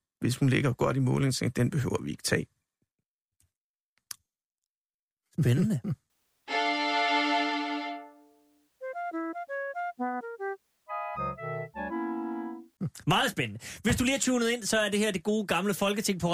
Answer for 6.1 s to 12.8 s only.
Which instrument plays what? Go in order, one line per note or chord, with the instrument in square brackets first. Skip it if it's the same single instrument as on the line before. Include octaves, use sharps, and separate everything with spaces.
[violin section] D4 A4 F5
[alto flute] C5
F5
E4
F5
C#5
F5
B3
A#4
G4
[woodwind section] D#5 F5 G#5 B5 D#6
C#2 C#3 F#3 G#3 C5 D#6
B2 D#3 A4 E5
D2 G3 D4 C#5 G#5 A5
A#3 B3 C#4 E4